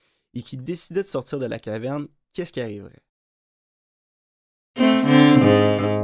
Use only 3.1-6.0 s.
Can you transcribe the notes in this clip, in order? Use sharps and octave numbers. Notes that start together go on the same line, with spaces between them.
A3 C4
D3 C4
G#2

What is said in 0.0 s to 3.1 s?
et qu'il décidait de sortir de la caverne, qu'est-ce qui arriverait?